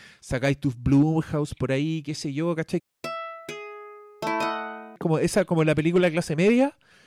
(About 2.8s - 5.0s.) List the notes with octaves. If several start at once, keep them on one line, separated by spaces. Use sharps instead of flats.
E5
G#4
A3 E4
D#5 F#5